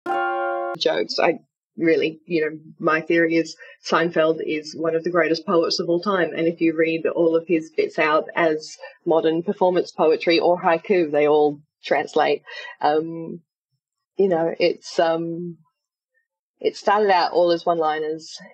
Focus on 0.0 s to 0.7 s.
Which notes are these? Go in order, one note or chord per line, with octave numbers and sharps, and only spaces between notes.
F4 C#5 F5 G5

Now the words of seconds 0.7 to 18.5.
jokes. I really, you know, my theory is Seinfeld is one of the greatest poets of all time, and if you read all of his bits out as modern performance poetry or haiku, they all translate. Um, you know, it's um, it started out all as one-liners,